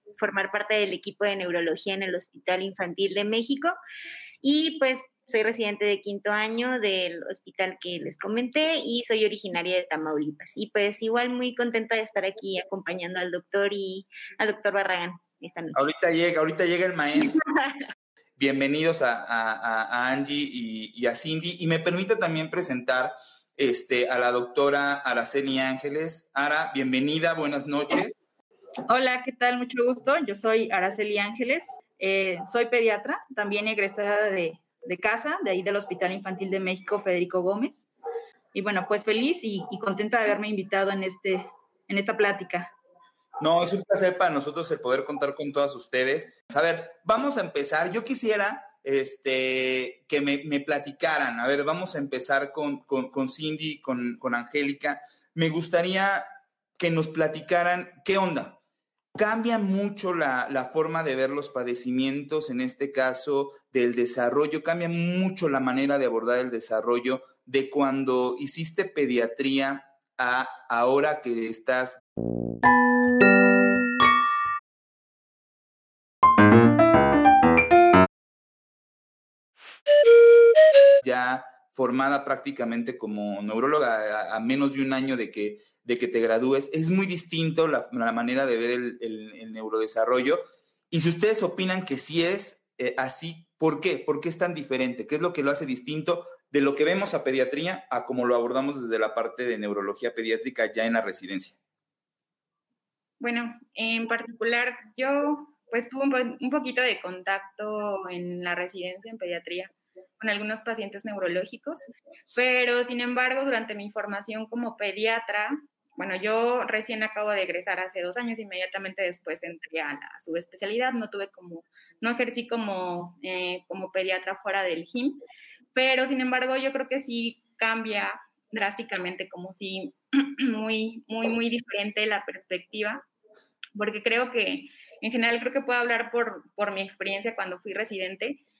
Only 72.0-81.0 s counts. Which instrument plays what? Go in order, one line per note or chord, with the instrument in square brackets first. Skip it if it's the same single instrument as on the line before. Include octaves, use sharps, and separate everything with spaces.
[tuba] A#1
[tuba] B3 [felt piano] G#5 B5 [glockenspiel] A6
[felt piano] G3 [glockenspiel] F6 A#6 E7
[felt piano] C#6 A#6 C#7 [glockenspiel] D6
[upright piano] C6
G#2
A#2
D4
E4
C#2
D4
G5
E2
D7
F4
F#2
[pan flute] D5
A#4
D#5
C#5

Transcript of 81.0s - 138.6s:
ya formada prácticamente como neuróloga a, menos de un año de que, de que te gradúes. Es muy distinto la, manera de ver el, neurodesarrollo. Y si ustedes opinan que sí es eh, así, ¿por qué? ¿Por qué es tan diferente? ¿Qué es lo que lo hace distinto de lo que vemos a pediatría a como lo abordamos desde la parte de neurología pediátrica ya en la residencia? Bueno, en particular, yo pues tuve un, un poquito de contacto en la residencia en pediatría con algunos pacientes neurológicos, pero sin embargo, durante mi formación como pediatra, bueno, yo recién acabo de egresar hace dos años, inmediatamente después entré a la subespecialidad, no tuve como, no ejercí como, eh, como pediatra fuera del GIM, pero sin embargo yo creo que sí cambia drásticamente, como si muy, muy, muy diferente la perspectiva, porque creo que en general creo que puedo hablar por, por mi experiencia cuando fui residente,